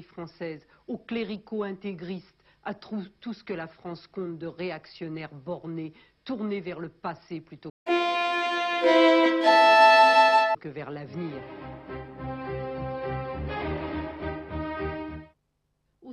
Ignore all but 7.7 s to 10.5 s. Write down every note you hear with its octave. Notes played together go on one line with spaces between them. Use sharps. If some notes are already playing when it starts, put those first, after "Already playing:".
F4
E4 C5
E5 A5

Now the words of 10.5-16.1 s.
que vers l'avenir. Au